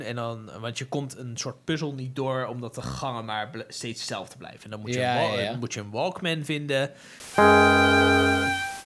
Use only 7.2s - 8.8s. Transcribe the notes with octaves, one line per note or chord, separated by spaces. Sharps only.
F#2 G#3 G#4 B4 G5 F6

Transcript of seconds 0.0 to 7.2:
En dan, want je komt een soort puzzel niet door, omdat de gangen maar steeds hetzelfde blijven. En dan moet je, Ja, een, ja, moet je een Walkman vinden.